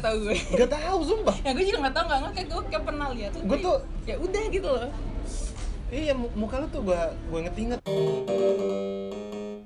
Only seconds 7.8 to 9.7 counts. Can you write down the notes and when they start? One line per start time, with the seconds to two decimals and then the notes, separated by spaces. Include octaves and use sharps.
7.86 D#3 G3
7.97 C3 D#3
8.07 G#2 C3
8.28 G2 A#2
8.38 G2 A#2
8.49 G#2
8.59 G2
8.70 G2
9.12 G#2
9.32 G#2